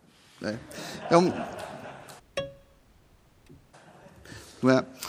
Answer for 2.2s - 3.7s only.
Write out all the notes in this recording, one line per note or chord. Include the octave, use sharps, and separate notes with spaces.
C#5